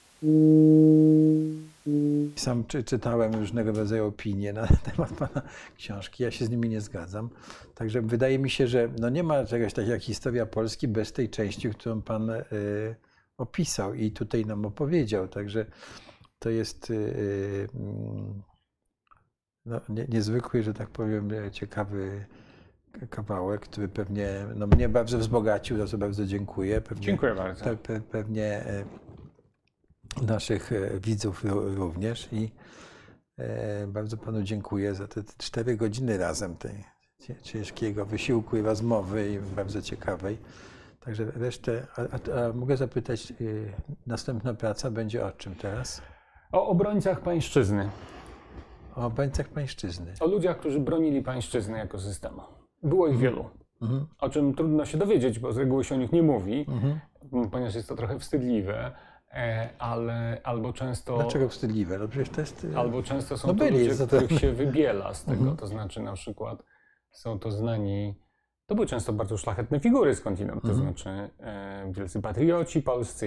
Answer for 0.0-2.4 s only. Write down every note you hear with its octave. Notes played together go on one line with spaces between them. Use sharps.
D#3
D3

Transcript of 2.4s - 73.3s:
sam czy, czytałem różnego rodzaju opinie na temat pana książki. Ja się z nimi nie zgadzam. Także wydaje mi się, że no nie ma czegoś takiego jak historia Polski bez tej części, którą pan y, opisał i tutaj nam opowiedział. Także to jest y, y, no, nie, niezwykły, że tak powiem, ciekawy kawałek, który pewnie no, mnie bardzo wzbogacił, za co bardzo dziękuję. Pewnie, dziękuję bardzo. Pe, pewnie naszych e, widzów również i e, bardzo panu dziękuję za te cztery godziny razem tej ciężkiego wysiłku i rozmowy i bardzo ciekawej. Także resztę, a, a, a mogę zapytać, następna praca będzie o czym teraz? O obrońcach pańszczyzny. O obrońcach pańszczyzny. O ludziach, którzy bronili pańszczyzny jako systemu. Było ich wielu. Mhm. O czym trudno się dowiedzieć, bo z reguły się o nich nie mówi, mhm. ponieważ jest to trochę wstydliwe. E, ale albo często. Dlaczego wstydliwe? No przecież to jest. E, albo często są no to ludzie, których się wybiela z tego. Mhm. To znaczy, na przykład są to znani. To były często bardzo szlachetne figury skądinąd, to mhm. znaczy e, wielcy patrioci polscy